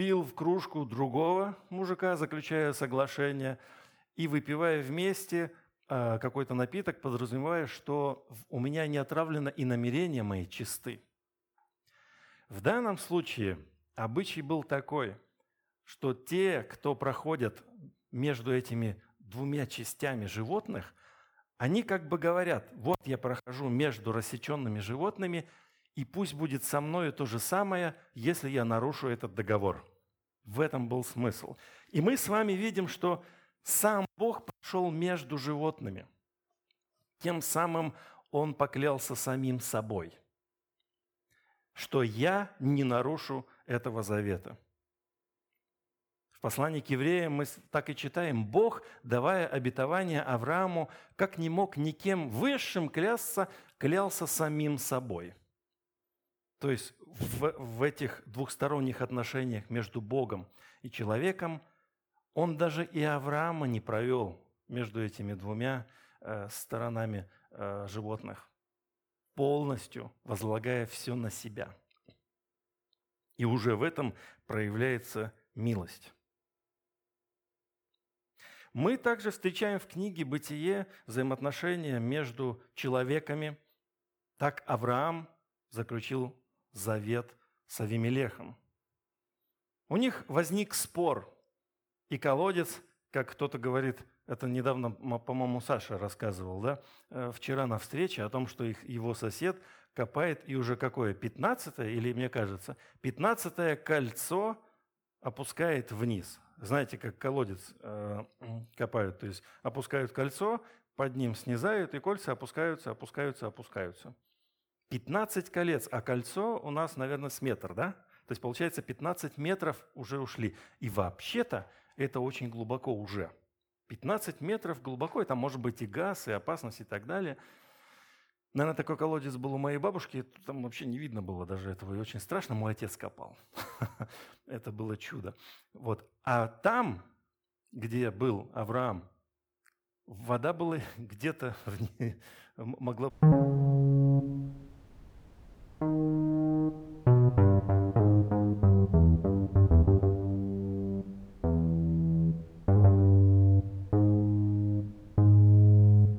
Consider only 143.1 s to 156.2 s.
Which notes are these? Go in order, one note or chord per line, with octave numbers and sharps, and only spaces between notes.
D#3
C#3
D#3
B2
G2
G2
A#2
G#2
G#2
G2
E2
G2
G2
E2
G2
G2
E2
G2
G#2
G2
G#2
G#2